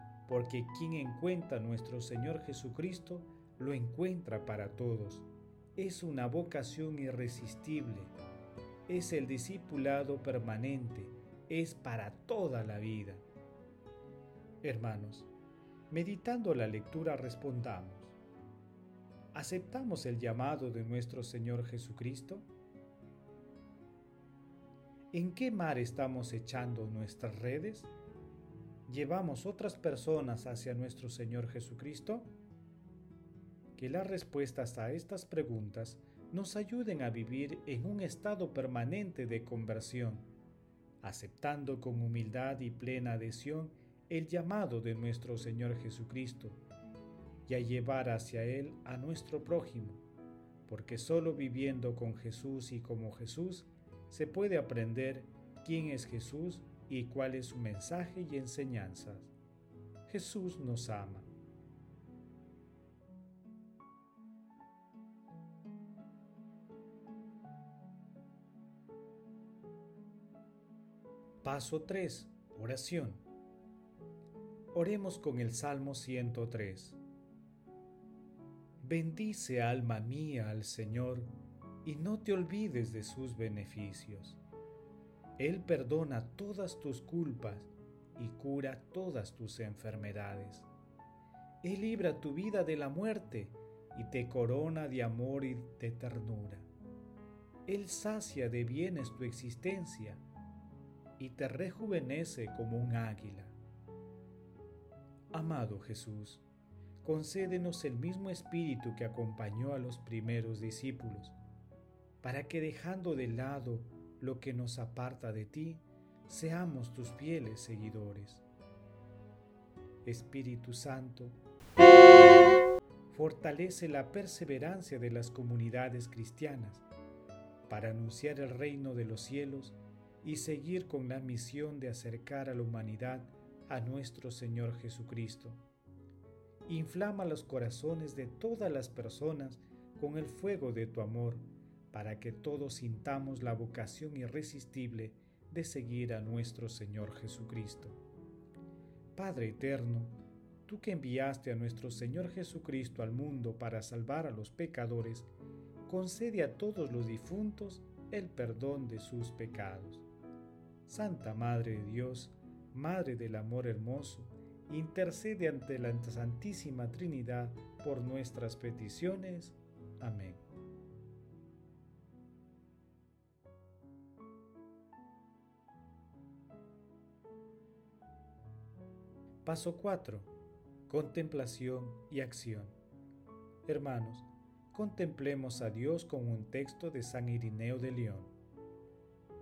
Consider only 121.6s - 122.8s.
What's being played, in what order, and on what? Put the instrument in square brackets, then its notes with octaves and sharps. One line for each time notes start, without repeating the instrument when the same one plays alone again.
[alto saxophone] F4 [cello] F#4 C5